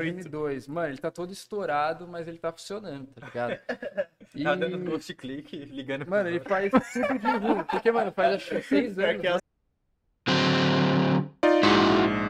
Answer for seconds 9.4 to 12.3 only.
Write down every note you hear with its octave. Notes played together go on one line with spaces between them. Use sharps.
D3 F#3 C4
D#4 F4 D5
A#1 G#2 E4 F#4